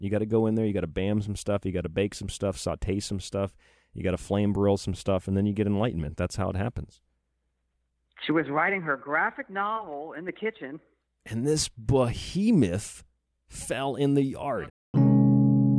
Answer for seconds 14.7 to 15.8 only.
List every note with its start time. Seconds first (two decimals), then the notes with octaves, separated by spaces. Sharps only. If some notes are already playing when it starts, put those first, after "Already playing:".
14.94 C3 D#3 G#3 C#4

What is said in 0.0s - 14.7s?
You got to go in there. You got to bam some stuff. You got to bake some stuff, saute some stuff. You got to flame broil some stuff, and then you get enlightenment. That's how it happens. She was writing her graphic novel in the kitchen. And this behemoth fell in the yard.